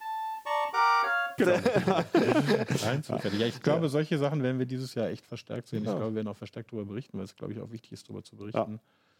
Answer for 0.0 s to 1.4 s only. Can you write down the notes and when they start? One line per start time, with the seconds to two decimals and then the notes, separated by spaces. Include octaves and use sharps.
0.01 A5
0.46 D5 A5 A#5 C#6
0.73 G4 A#4 F#5 A#5 D6
1.03 C#5 F5 F6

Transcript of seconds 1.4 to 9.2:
genau. Ja, ich glaube, solche Sachen werden wir dieses Jahr echt verstärkt sehen. Ich Ja. glaube, wir werden auch verstärkt darüber berichten, weil es, glaube ich, auch wichtig ist, darüber zu berichten.